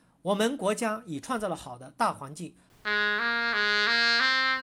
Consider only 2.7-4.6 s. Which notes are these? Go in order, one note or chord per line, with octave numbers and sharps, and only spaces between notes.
G#3
A#3
G#3
A#3
C4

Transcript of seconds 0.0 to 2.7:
我们国家已创造了好的大环境。